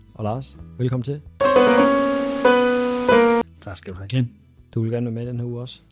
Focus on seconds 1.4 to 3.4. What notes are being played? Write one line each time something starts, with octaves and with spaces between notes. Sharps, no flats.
C#5
C4 C5
B3 B4
A#3 A#4
C#4 C#5
B3 B4
B4
A#3 A#4